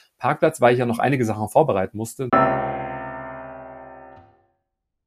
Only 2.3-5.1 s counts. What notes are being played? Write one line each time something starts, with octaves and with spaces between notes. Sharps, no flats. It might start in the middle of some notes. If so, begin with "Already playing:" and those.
C#2 C3 E6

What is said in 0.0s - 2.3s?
Parkplatz, weil ich ja noch einige Sachen vorbereiten musste.